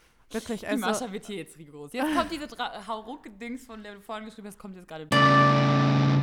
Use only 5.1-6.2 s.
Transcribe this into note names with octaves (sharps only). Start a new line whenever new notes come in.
C#3 A3 D5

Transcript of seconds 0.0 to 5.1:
Wirklich, Die also. Mascha wird hier jetzt rigoros. Jetzt kommt diese Dra- Hauruck-Dings, von der du vorhin geschrieben hast, kommt jetzt gerade ein